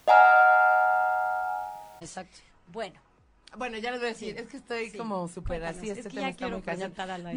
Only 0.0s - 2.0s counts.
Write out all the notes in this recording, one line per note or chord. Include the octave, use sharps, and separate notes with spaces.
D#5 F#5 G#5 A#5 F6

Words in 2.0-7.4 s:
Exacto. Bueno, Bueno, ya les voy a decir, Sí. es que estoy Sí. como súper así, es este que tema ya está quiero muy cañón.